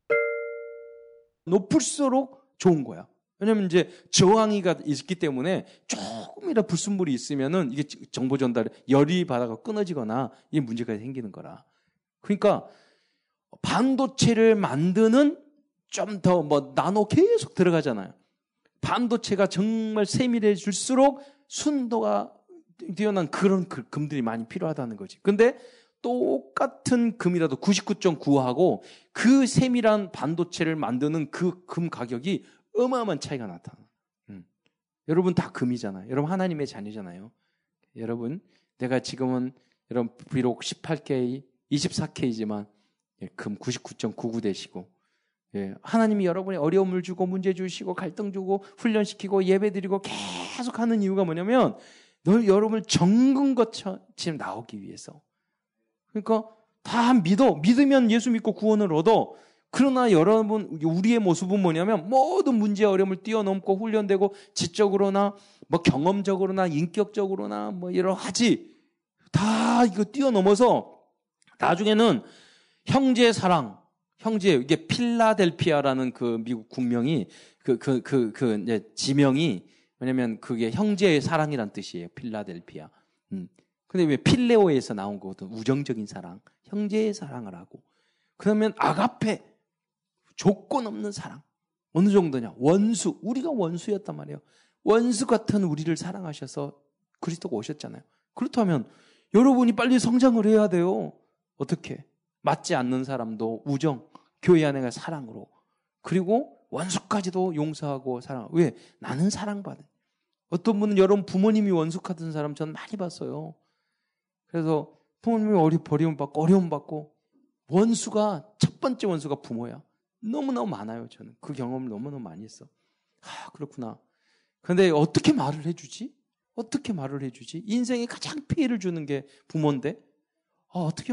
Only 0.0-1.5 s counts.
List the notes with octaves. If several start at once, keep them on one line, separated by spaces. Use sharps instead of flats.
A#4 D5 F6 C7